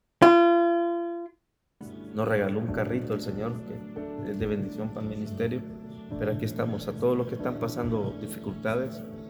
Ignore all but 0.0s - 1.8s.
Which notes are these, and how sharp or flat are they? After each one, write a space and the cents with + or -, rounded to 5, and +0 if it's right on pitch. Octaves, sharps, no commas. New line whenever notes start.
F4 -35